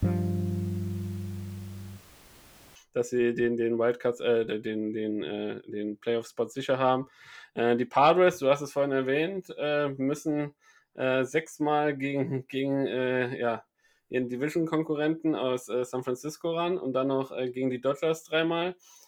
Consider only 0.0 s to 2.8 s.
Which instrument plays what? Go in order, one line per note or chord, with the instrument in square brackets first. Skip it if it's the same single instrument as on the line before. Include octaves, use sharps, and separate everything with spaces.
[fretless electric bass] G2 F3